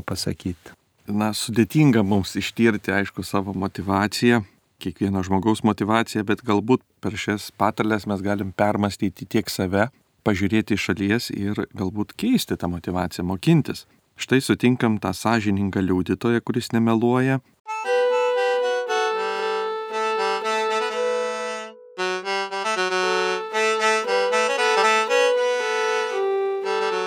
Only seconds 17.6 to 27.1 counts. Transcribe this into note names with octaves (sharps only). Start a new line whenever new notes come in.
A4
G4 B4
A4
G4
F#4
F#4 A4
G3
A4
A3 A4
G3
A3 A4
A3
B3
A3
B4
F#3
G3
G3
A3
F#3
F#3
A4
A3 A4
A3
G3 B4
A3
C#4
B3 A4
G3
A3
C#4 B4
B3
A4
G4
G3 A4
G3
F#3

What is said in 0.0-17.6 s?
pasakyti? Na, sudėtinga mums ištirti, aišku, savo motivaciją, kiekvieno žmogaus motivaciją, bet galbūt per šias patalės mes galim permastyti tiek save, pažiūrėti iš šalies ir galbūt keisti tą motivaciją, mokintis. Štai sutinkam tą sąžiningą liudytoją, kuris nemeluoja.